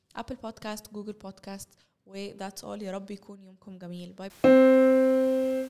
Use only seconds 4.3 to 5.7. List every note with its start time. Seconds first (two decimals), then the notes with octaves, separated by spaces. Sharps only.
4.44 C4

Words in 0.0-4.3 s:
Apple Podcast Google Podcast و that's all. يا رب يكون يومكم جميل. bye